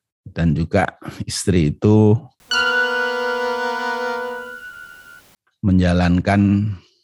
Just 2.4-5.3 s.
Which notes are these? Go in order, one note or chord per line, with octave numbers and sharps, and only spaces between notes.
A#3 B3 B4 F6 F#6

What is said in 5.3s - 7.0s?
menjalankan